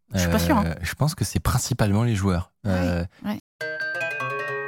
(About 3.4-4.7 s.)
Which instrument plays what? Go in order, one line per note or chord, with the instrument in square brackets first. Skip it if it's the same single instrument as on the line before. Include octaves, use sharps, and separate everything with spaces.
[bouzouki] D#3 [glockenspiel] G6
[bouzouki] D#3 [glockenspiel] G6
[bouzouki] F3
[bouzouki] E3 [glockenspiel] D#7
[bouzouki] D3
[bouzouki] C3 [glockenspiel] C#6
[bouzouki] C#3
[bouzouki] D3 [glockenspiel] A#6
[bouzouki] C#3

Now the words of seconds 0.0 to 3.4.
Je suis pas sûr, hein. Je pense que c'est principalement les joueurs euh, ouais.